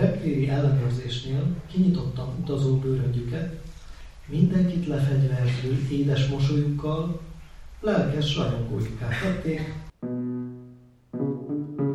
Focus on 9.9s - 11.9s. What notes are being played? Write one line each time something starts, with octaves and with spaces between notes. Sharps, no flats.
B2
B2
C#3
D3
C#3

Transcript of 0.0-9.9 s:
reptéri ellenőrzésnél kinyitottam utazó bőröngyüket, mindenkit lefegyverző édes mosolyukkal, lelkes rajongóiká tették